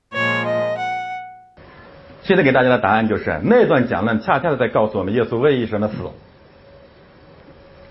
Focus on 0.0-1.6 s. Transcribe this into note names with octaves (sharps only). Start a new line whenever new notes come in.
A#2 F3 G#3 C#5
D#5
F#5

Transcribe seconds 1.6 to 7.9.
现在给大家的答案就是，那段讲论恰恰的在告诉我们耶稣为什么死。